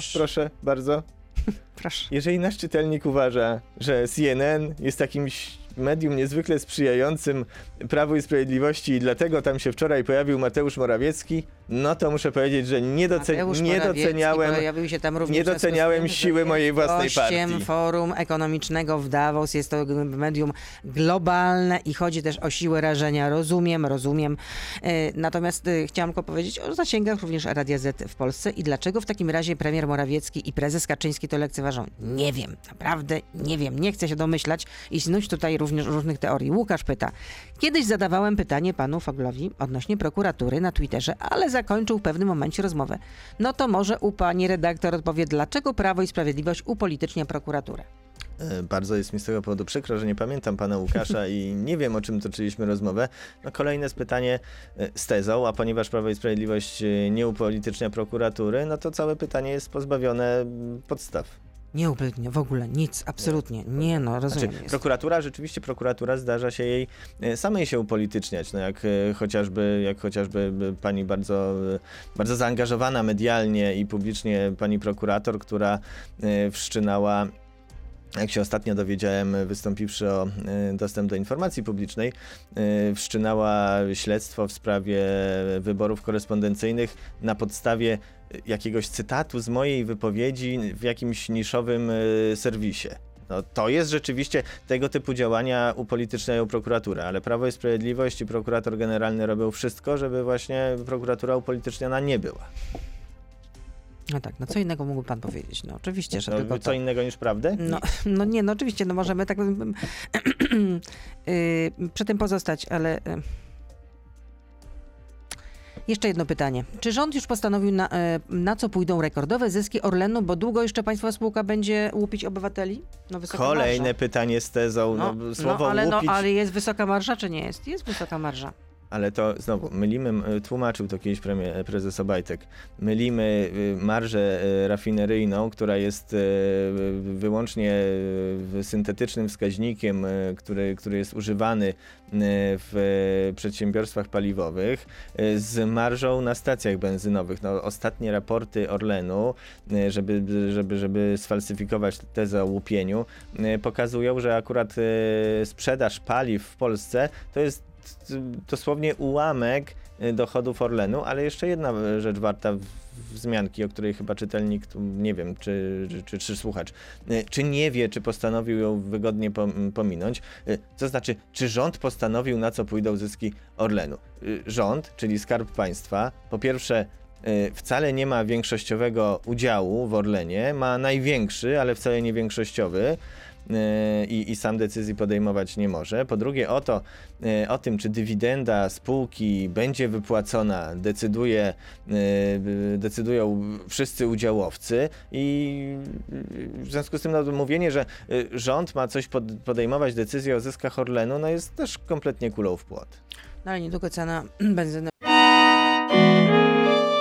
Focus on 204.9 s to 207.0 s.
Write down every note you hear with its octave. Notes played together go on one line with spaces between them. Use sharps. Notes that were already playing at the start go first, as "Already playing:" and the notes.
B3 D#4 D#5 F#5 A#5 B5
E3 G#3 B3 F#4 D5 C6
A#3 C4 G#4
D5 D6